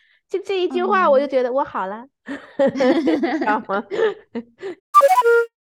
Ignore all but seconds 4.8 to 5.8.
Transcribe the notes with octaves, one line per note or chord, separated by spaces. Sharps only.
D6
C#5
F#5
B5
A#4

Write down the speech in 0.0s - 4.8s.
就这一句话，我就觉得我好了， 知道吗？